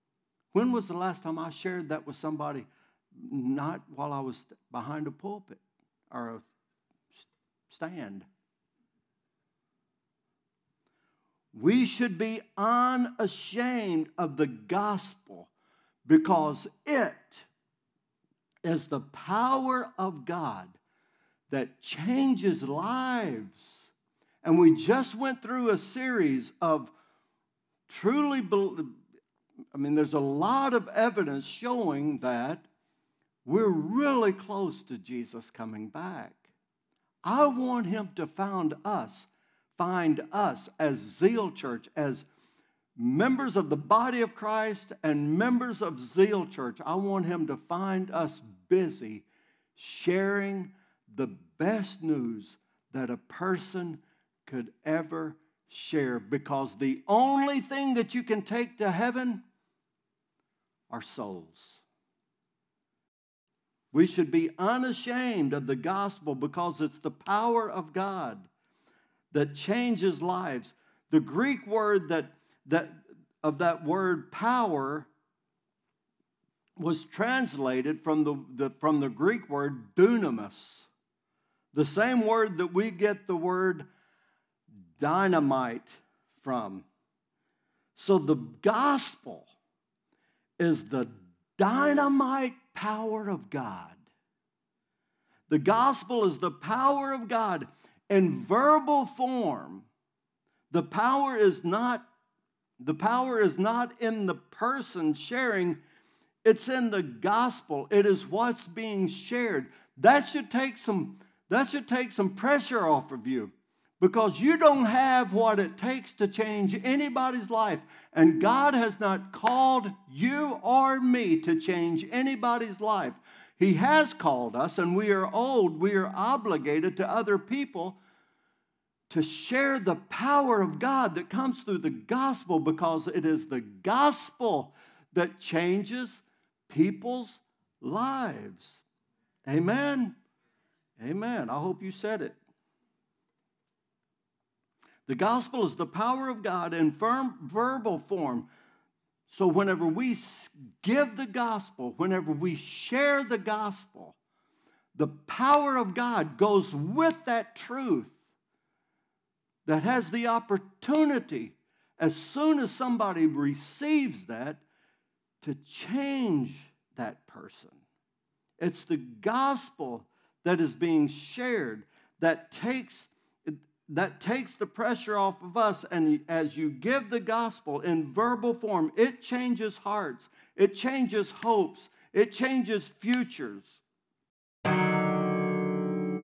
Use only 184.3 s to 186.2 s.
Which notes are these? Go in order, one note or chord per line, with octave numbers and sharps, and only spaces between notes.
D3 D#3 F#3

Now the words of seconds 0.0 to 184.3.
When was the last time I shared that with somebody, not while I was behind a pulpit or a stand? We should be unashamed of the gospel because it is the power of God that changes lives. And we just went through a series of truly, I mean, there's a lot of evidence showing that we're really close to Jesus coming back. I want him to find us, find us as Zeal Church, as members of the body of Christ and members of Zeal Church. I want him to find us busy sharing the best news that a person could ever share because the only thing that you can take to heaven are souls. We should be unashamed of the gospel because it's the power of God that changes lives. The Greek word that, that of that word power was translated from the, the, from the Greek word dunamis. The same word that we get the word dynamite from. So the gospel is the dynamite power of God. The gospel is the power of God in verbal form. The power is not the power is not in the person sharing, it's in the gospel. It is what's being shared. That should take some that should take some pressure off of you because you don't have what it takes to change anybody's life. And God has not called you or me to change anybody's life. He has called us, and we are old. We are obligated to other people to share the power of God that comes through the gospel because it is the gospel that changes people's lives. Amen. Amen. I hope you said it. The gospel is the power of God in firm verbal form. So, whenever we give the gospel, whenever we share the gospel, the power of God goes with that truth that has the opportunity, as soon as somebody receives that, to change that person. It's the gospel that is being shared that takes that takes the pressure off of us and as you give the gospel in verbal form it changes hearts it changes hopes it changes futures